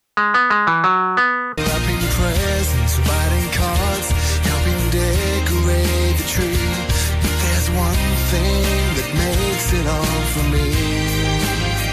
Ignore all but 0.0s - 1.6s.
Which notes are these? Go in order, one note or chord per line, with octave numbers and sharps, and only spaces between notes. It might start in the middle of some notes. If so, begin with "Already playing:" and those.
G#3
B3
G#3
E3
F#3
B3